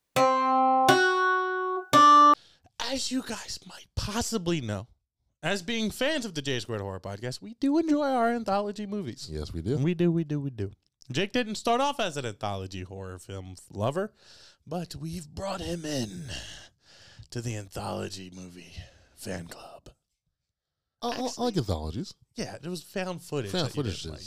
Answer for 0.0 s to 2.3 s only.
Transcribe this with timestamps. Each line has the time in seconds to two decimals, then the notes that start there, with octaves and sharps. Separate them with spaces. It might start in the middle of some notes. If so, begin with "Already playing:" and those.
0.16 C4
0.89 F#4
1.93 D4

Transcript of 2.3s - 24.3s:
As you guys might possibly know, as being fans of the J Squared Horror Podcast, we do enjoy our anthology movies. Yes, we do. We do, we do, we do. Jake didn't start off as an anthology horror film lover, but we've brought him in to the anthology movie fan club. I, I- like anthologies. Yeah, it was found footage. Found footage is- like.